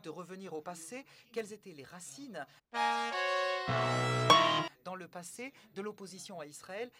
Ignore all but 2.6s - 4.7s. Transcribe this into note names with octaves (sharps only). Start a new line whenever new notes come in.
A#3 D#5 G#5
F#4 C5 C#5
B1 A#3 E5
D#3 E4 F4 A#5 C#6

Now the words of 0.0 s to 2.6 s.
de revenir au passé. Quelles étaient les racines